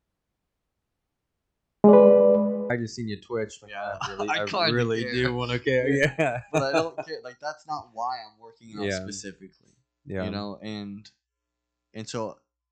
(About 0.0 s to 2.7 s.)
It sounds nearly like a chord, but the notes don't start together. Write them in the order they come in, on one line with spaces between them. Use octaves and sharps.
G#3 D5 B4